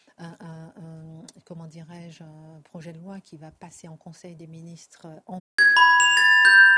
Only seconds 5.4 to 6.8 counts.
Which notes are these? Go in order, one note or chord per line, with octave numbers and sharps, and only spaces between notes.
G#6
B5
F7
A6
G6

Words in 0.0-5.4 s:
un, comment dirais-je, un projet de loi qui va passer en Conseil des ministres en